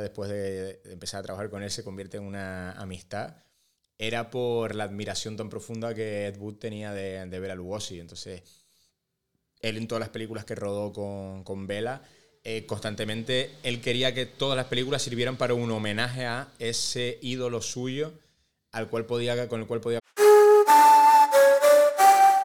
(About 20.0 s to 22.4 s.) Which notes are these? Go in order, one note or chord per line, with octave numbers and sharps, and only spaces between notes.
G#4
A5
C#5
D5
G5